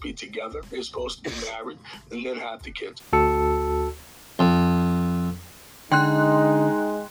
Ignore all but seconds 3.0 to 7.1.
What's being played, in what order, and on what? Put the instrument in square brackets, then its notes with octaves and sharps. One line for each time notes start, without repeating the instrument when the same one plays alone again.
[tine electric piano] D2 F#4 A4 A5 E6 C#7
[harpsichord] F2
[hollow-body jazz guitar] D3 [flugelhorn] G#3 [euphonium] D#4 [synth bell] G5 C6 F#6